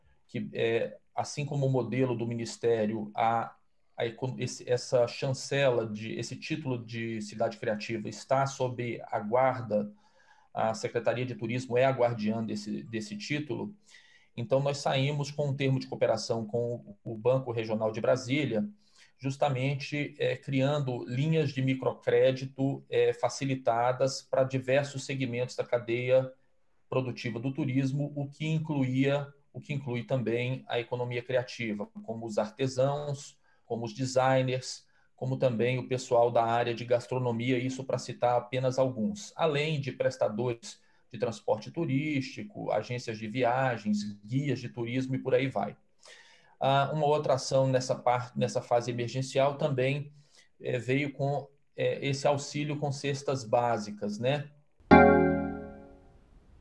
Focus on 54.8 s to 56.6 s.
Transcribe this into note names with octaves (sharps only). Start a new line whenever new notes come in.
E2 G#3 C#4 F#4 F5 G5